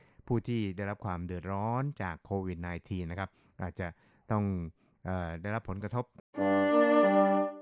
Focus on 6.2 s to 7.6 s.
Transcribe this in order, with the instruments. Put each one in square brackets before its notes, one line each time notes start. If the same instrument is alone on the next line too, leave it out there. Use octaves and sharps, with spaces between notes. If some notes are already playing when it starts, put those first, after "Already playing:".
[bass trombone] G2 [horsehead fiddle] D4
[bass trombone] A#3
G3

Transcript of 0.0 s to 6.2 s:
ผู้ที่ได้รับความเดือดร้อนจากโควิด -19 นะครับ อาจจะต้องอได้รับผลกระทบ